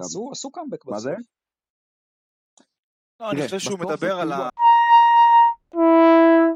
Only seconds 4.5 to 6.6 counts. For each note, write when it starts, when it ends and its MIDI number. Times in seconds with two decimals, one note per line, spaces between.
4.60 5.49 82
5.75 6.49 64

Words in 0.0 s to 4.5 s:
עשו קאמבק בסוף. מה זה? לא, אני חושב שהוא מדבר על,